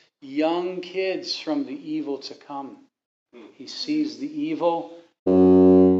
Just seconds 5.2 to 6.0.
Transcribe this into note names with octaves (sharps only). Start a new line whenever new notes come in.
F#2